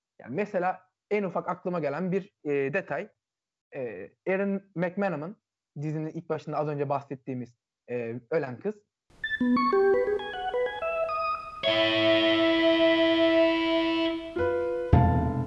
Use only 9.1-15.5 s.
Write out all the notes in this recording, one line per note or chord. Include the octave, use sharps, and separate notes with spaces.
A6
B3
C#6
G4
B4
G#4
G#5
F#5
B4
G#5
E5
D#6
E4 C#5 E5
F4 B4
F1 E2 B2 G#3 F5 A5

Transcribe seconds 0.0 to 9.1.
yani mesela en ufak aklıma gelen bir e, detay e, Erin McManam'ın dizinin ilk başında az önce bahsettiğimiz e, ölen kız.